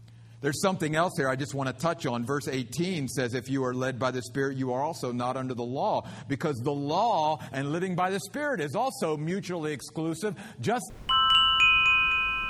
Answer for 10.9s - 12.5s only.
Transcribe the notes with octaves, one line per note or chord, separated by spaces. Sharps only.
C6 E6 G6 F#7
F#7
F7
D#7
C6 E6 G6 D#7
D#7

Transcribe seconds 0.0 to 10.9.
There's something else here I just want to touch on. Verse 18 says, If you are led by the Spirit, you are also not under the law, because the law and living by the Spirit is also mutually exclusive, just